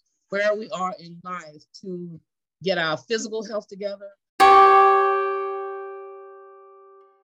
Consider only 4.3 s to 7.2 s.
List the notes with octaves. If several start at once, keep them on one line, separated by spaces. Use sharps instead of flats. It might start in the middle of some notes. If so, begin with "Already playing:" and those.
G4 C#5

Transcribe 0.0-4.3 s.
where we are in life to get our physical health together,